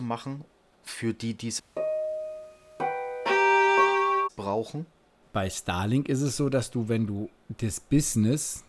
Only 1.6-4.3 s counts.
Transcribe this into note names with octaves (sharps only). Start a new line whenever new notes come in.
D#5
B4 F#5 G5
G4 A#5
C#6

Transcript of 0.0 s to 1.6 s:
machen, für die, die es